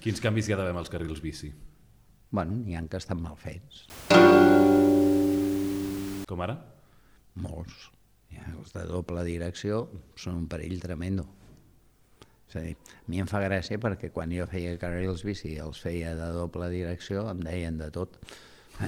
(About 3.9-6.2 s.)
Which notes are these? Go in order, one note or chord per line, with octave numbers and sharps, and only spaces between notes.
G2 F#3 F4 D5